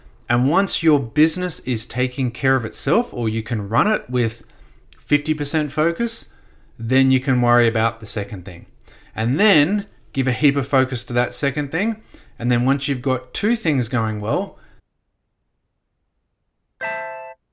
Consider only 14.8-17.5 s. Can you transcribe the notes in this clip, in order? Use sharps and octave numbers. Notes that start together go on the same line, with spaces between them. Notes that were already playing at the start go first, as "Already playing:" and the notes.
C5 E5 A5